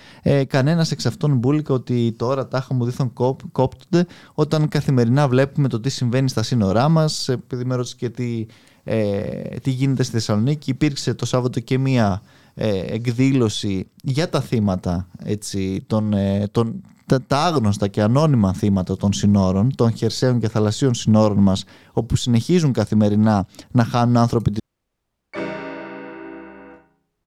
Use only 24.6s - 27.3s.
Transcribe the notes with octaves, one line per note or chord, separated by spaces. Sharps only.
C#2 E3 G3 D5 C#7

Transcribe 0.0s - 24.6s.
ε, κανένας εξ αυτών μπουλικα ότι τώρα τάχα μου δίθον κόπτονται όταν καθημερινά βλέπουμε το τι συμβαίνει στα σύνορά μας. Επειδή με ρώτησε και τι, ε, τι γίνεται στη Θεσσαλονίκη, υπήρξε το Σάββατο και μία ε, εκδήλωση για τα θύματα έτσι, των, ε, των, τα, τα άγνωστα και ανώνυμα θύματα των συνόρων, των χερσαίων και θαλασσίων συνόρων μας, όπου συνεχίζουν καθημερινά να χάνουν άνθρωποι τη